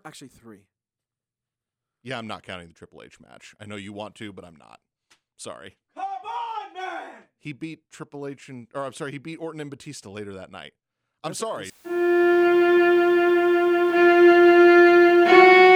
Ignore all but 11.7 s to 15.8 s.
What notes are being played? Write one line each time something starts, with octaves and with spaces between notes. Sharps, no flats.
F4
F4
F#4